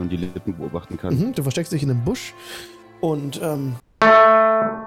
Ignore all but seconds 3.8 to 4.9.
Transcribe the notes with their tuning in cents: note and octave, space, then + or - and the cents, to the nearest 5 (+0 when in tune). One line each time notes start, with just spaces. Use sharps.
A3 +5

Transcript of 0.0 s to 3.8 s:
und die Lippen beobachten kann. Mhm, du versteckst dich in einem Busch und ähm,